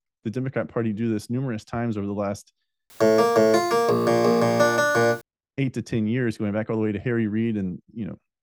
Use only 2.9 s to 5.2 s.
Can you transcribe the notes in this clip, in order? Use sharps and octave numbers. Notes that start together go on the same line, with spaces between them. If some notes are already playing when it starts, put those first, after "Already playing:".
A2
A#3
A2
F4
A#3
A#1
A#2
A#1
A#2
D4
D4
A#2